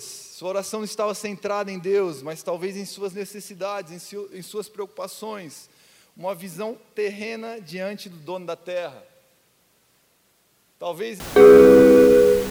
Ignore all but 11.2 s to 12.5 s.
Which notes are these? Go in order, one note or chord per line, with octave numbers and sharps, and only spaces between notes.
C2 G#4 B4